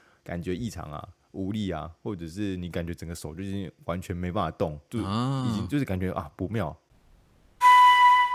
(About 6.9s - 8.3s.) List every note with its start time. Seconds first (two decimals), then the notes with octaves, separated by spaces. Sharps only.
7.62 B5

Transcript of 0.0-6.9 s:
感觉异常啊。无力啊，或者是你感觉整个手就已经完全没办法动，就已经就是感觉啊不妙，